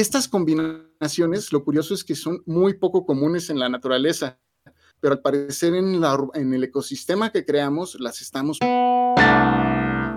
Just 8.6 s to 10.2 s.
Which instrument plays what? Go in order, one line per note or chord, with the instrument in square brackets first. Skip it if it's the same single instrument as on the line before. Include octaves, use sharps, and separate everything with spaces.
[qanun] B3
[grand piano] C2 A6 [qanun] A3 D4